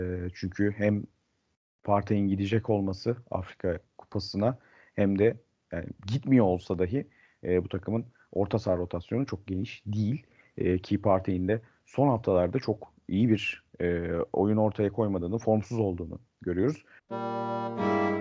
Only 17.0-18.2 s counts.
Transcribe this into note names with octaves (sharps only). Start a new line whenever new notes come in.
A#2 G3
G2 G3 G#3 A#3 E4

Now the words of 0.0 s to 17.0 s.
çünkü hem Partey'in gidecek olması Afrika Kupası'na hem de yani gitmiyor olsa dahi e, bu takımın orta saha rotasyonu çok geniş değil. E, ki Partey'in de son haftalarda çok iyi bir e, oyun ortaya koymadığını, formsuz olduğunu görüyoruz.